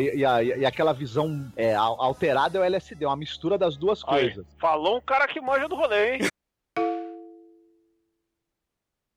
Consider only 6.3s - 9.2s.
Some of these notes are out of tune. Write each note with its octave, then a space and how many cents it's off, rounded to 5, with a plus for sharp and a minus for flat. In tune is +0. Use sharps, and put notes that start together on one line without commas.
E4 +30 A4 +0 F5 +25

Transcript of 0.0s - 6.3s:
E, e a- e aquela visão é, al- alterada é o LSD, é uma mistura das duas Aí, coisas. falou um cara que manja do rolê, hein?